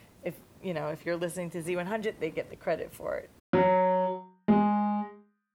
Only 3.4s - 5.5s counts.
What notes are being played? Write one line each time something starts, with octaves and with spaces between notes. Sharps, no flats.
F#3
G#3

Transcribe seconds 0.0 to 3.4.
if you know if you're listening to Z100, they get the credit for it.